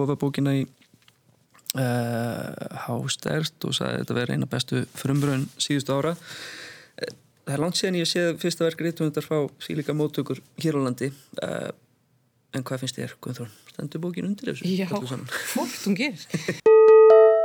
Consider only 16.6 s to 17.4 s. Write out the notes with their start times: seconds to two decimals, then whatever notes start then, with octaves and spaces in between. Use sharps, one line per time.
16.66 A4
16.88 A4
17.10 E5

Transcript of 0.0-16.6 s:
lofað bókina í hástert og sagði að þetta verði eina bestu frumbröðin síðustu ára. Eh, það er langt síðan ég séð fyrsta verk rithöfundar fá sílíka móttökur hér á landi. Uh, en hvað finnst þér, Guðþórn? Stendur bókin undir þessu? já. gerir.